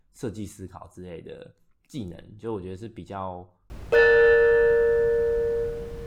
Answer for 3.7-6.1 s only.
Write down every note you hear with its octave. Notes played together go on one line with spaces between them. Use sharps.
A#4 D5 F#6 A6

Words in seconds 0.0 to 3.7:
设计思考之类的技能，就我觉得是比较